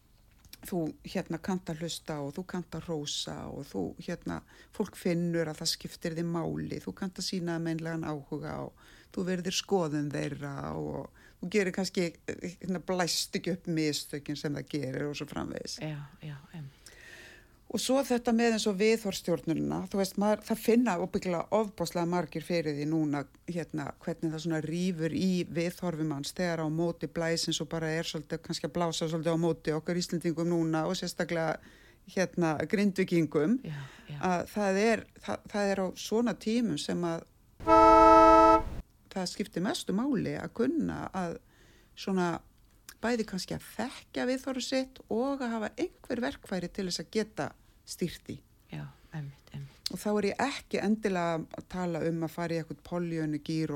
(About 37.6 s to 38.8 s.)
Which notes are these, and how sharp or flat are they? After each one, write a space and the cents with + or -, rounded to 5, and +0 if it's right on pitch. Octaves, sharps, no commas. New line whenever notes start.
E4 -25 A4 +0